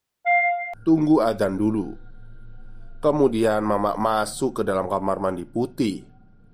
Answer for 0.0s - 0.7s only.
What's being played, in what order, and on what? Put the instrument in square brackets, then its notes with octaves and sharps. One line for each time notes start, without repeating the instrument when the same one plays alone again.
[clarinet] F5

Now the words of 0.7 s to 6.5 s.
Tunggu adzan dulu. Kemudian mama masuk ke dalam kamar mandi putih.